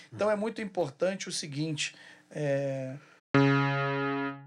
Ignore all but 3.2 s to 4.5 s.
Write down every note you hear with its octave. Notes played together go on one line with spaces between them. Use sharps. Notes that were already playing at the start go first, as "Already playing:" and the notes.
C#3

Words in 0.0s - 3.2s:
Então é muito importante o seguinte: é,